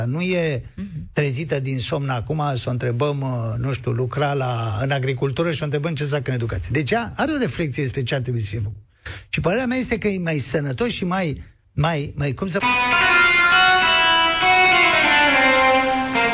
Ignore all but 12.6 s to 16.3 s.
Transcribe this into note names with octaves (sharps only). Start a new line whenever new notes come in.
B3
F4
F#4
F4
F#4
E4
F#4
F#4
F4
E4
D#4
D4
C#4
C4
A#3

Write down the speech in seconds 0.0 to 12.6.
Nu e mhm. trezită din somn acum să o întrebăm, uh, nu știu, lucra la, în agricultură și o întrebăm ce să facă în educație. Deci are o reflexie despre ce ar trebui să fie făcut. Și părerea mea este că e mai sănătos și mai, mai, mai cum să